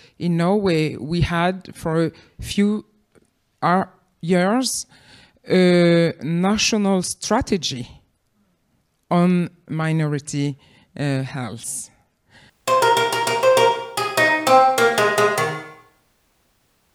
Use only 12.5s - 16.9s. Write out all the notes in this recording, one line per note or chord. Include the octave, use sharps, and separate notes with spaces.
C5
A#4
A#4
A#4
A#4
C5
A#4
G#4
D#4
C4
A#3
G#3
G#3
D#3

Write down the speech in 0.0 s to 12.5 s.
in Norway we had for a few years a national strategy on minority uh, health.